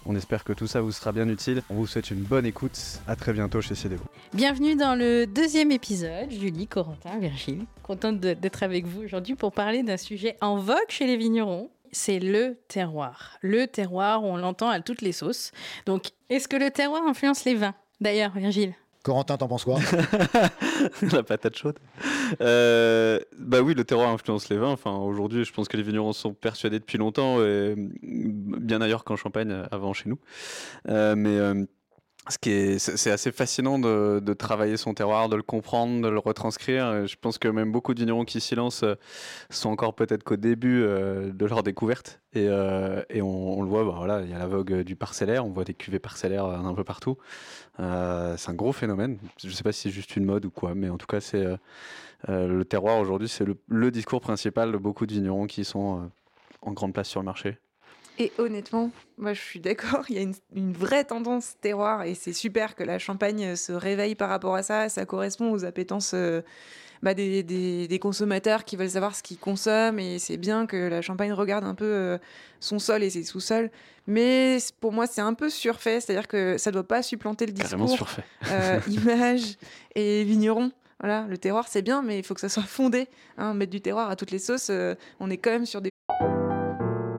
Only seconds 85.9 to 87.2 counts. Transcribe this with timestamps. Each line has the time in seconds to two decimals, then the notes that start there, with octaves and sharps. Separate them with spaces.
86.09 F#5
86.20 G2 E3 G3 B3 G5
86.50 G5
86.80 A#2 F#3 A3